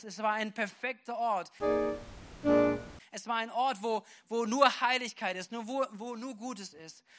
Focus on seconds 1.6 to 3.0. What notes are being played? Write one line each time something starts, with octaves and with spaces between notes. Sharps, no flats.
A#3 D#4 G#4 D5
A#2 G#3 D4